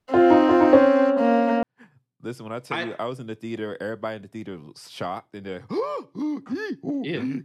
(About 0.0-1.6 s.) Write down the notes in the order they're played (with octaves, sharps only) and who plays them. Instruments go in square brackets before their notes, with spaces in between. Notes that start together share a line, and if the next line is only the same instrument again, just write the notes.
[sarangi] C4 [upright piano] F4
[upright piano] D#4
F4
D#4
C#4
[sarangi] A#3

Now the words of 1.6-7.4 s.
Listen, when I tell I- you, I was in the theater. Everybody in the theater was shocked, and they're